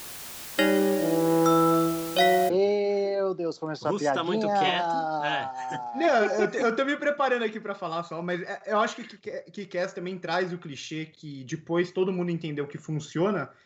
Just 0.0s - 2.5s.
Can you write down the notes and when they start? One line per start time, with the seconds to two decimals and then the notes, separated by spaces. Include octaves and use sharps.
0.59 G3 D#4 C#5 A#6
1.01 E3
1.46 E6
2.17 F#3 C#5 F5 B6